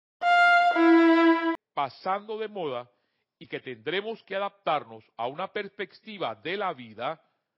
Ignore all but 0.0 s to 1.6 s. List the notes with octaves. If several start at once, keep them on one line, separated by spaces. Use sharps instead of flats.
F5
E4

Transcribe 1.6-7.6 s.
pasando de moda y que tendremos que adaptarnos a una perspectiva de la vida